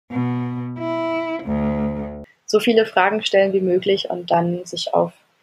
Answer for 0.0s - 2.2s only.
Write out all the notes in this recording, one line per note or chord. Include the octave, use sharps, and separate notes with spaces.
B2
E4
D2